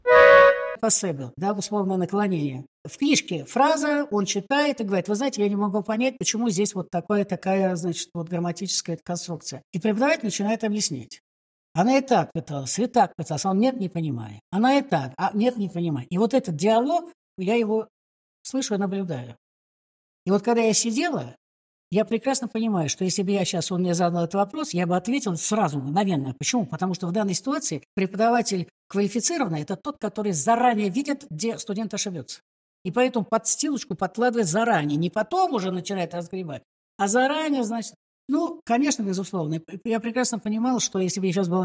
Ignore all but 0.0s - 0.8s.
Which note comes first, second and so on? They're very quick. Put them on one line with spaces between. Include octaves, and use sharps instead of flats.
B4 D#5 C#5 F#5